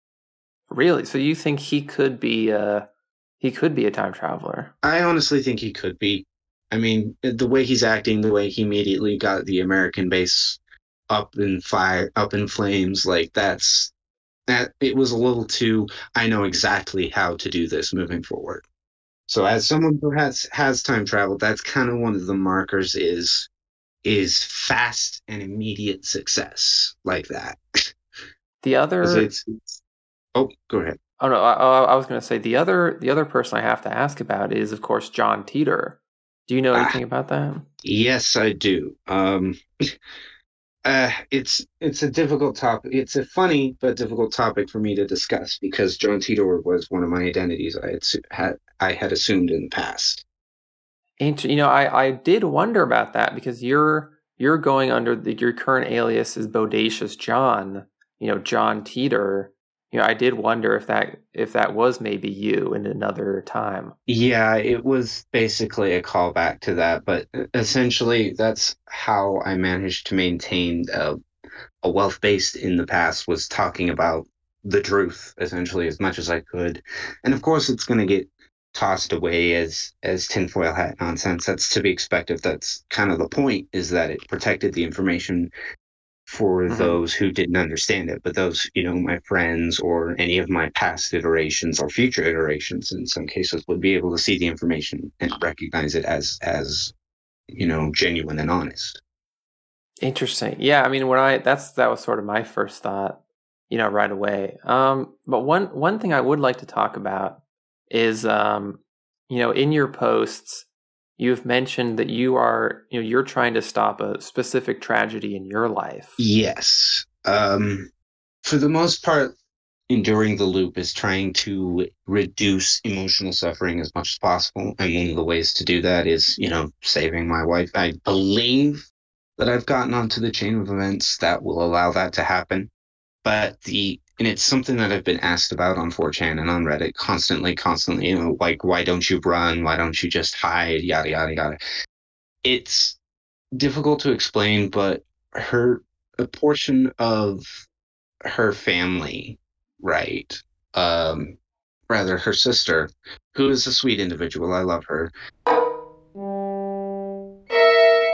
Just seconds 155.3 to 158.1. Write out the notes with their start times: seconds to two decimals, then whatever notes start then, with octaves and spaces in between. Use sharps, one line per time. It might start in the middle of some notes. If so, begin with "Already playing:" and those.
155.47 D#3 A#3 B4
156.16 G3
157.51 A#4 E5 C#7